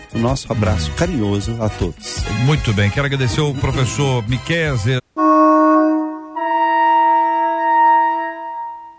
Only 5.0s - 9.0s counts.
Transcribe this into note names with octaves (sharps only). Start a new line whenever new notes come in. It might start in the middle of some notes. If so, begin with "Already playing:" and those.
D#4 F#4
E4 A#5